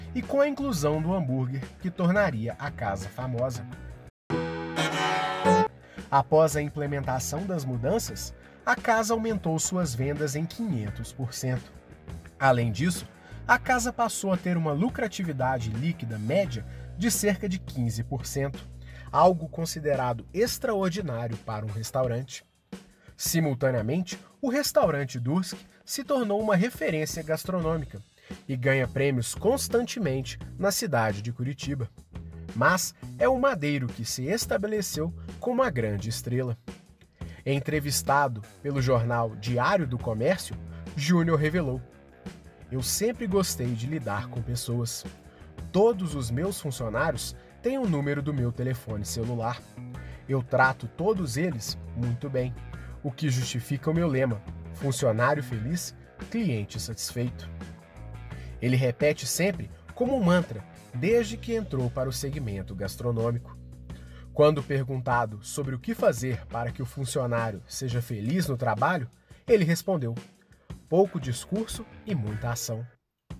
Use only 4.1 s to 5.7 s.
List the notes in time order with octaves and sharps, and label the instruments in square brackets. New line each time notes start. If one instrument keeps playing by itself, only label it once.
[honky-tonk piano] E2 E3 B4
[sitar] D#3 C#4 F4
F#2 D3 F#3
[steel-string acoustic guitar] F#2 F3 [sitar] C#4 [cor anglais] A4 [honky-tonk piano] B4 C#5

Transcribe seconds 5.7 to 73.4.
Após a implementação das mudanças, a casa aumentou suas vendas em 500%. Além disso, a casa passou a ter uma lucratividade líquida média de cerca de 15%, algo considerado extraordinário para um restaurante. Simultaneamente, o restaurante Dursk se tornou uma referência gastronômica e ganha prêmios constantemente na cidade de Curitiba. Mas é o Madeiro que se estabeleceu como uma grande estrela. Entrevistado pelo jornal Diário do Comércio, Júnior revelou: Eu sempre gostei de lidar com pessoas. Todos os meus funcionários têm o número do meu telefone celular. Eu trato todos eles muito bem, o que justifica o meu lema: funcionário feliz, cliente satisfeito. Ele repete sempre como um mantra desde que entrou para o segmento gastronômico. Quando perguntado sobre o que fazer para que o funcionário seja feliz no trabalho, ele respondeu: pouco discurso e muita ação.